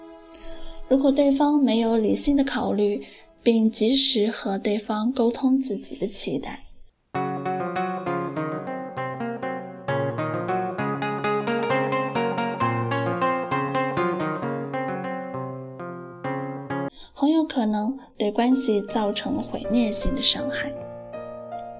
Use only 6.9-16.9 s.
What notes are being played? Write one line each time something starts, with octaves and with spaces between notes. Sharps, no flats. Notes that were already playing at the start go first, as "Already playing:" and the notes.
C#3 F#3 F#4
F#3 F#4
F3
F#3 F#4
C#3 F3 F4
D#3 D#4
F#3
C4
C3 C4
A#3
F#3 C4
A#2 C#3 C#4
D#3 D#4
F3
F#3 F#4
C#3 G#3 G#4
G#3 G#4
G#3 G#4
A#3 A#4
A#4
C#3 C4 C5
C4 C5
F#3 A#3 A#4
A#3 A#4
A#2 C4 C5
C#4 C#5
F3
C4 C5
C#3 C4 C5
C4 C5
F3 F#3 F4
D#3 D#4
C#3 A#3
C4
F#3
C4
C3
F3
C#3 C4
C#3 F3 C#4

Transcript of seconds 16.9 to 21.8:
很有可能对关系造成毁灭性的伤害。